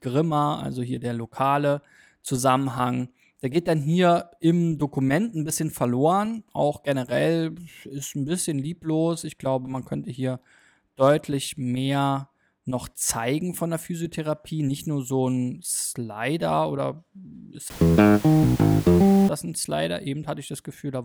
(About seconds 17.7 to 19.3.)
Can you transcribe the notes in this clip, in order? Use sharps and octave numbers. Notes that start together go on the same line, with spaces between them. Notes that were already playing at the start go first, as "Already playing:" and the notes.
E2
G#2
D#3
B1
G#1
F2
G3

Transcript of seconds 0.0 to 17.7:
Grimma, also hier der lokale Zusammenhang. Der geht dann hier im Dokument ein bisschen verloren. Auch generell ist ein bisschen lieblos. Ich glaube, man könnte hier deutlich mehr noch zeigen von der Physiotherapie, nicht nur so ein Slider oder ist